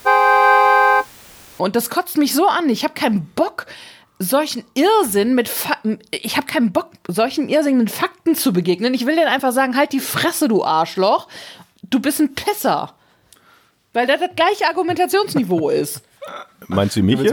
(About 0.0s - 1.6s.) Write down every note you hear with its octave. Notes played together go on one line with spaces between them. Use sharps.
G#4 C5 G5